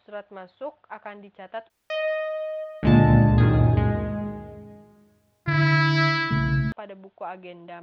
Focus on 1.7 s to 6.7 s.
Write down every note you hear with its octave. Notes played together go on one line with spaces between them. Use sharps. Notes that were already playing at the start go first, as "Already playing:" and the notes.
D#5
C#2 A#2 D3 G#3 A5
F#2 D#3 G#4
G#3
D3 E4
B1 C#3 A3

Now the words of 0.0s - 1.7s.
surat masuk akan dicatat